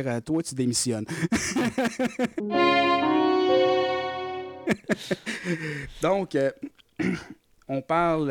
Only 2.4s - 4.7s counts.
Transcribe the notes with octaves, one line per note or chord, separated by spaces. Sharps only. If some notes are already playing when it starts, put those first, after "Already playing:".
Already playing: G#3
C#4 F4
D#4 F#4
C5